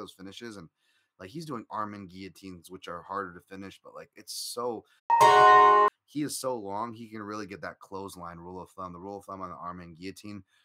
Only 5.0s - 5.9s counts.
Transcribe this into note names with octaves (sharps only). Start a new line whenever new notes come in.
A#5
G#3 D#4 F#4 C6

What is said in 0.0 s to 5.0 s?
those finishes, and like he's doing arm and guillotines, which are harder to finish, but like it's so